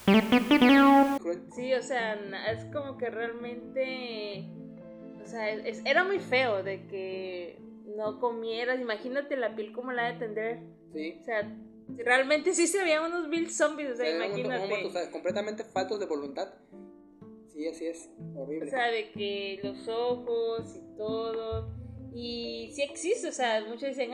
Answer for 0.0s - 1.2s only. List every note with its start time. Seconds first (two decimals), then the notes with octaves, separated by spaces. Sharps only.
0.08 G3
0.14 A3
0.32 B3
0.51 D4
0.62 B3
0.69 C#4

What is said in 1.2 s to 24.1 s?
cruel. Sí, o sea, es como que realmente, o sea, era muy feo de que no comieras, imagínate la piel como la de tender. Sí. O sea, realmente sí se veían unos mil zombies, o sea, imagínate. o sea, completamente faltos de voluntad. Sí, así es, horrible. O sea, de que los ojos y todo. Y sí existe, o sea, muchos dicen,